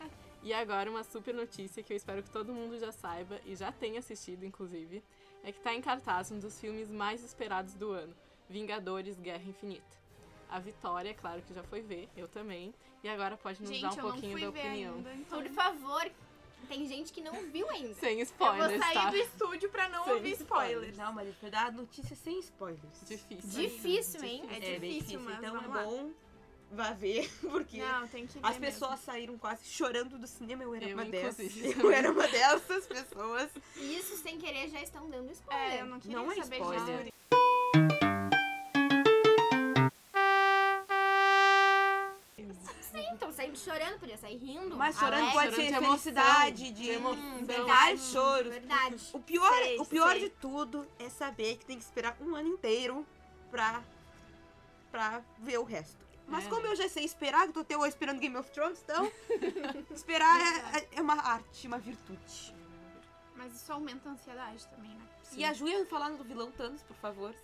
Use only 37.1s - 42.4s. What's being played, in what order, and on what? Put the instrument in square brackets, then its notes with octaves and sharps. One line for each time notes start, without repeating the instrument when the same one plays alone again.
[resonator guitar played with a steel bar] B4
D#3
D5
G2
G5
C#4
C#4
A4
A4
A#5
C4
C3
[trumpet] G4
G4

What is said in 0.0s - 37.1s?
E agora uma super notícia que eu espero que todo mundo já saiba e já tenha assistido, inclusive, é que tá em cartaz um dos filmes mais esperados do ano, Vingadores Guerra Infinita. A Vitória, é claro que já foi ver, eu também, e agora pode nos Gente, dar um pouquinho da opinião. ainda, então Por favor, tem gente que não viu ainda. Sem eu vou spoilers, sair tá? do estúdio pra não Sem ouvir spoilers. Não, mas pra dar notícia sem spoilers. Difícil. Difícil, hein? É É difícil, difícil, mas então vamos é lá. bom vá ver, porque Não, tem que ver as mesmo. pessoas saíram quase chorando do cinema. Eu era Eu, uma dessas. Eu era uma dessas pessoas. E isso sem querer já estão dando É, spoiler. eu não queria Não é saber spoiler.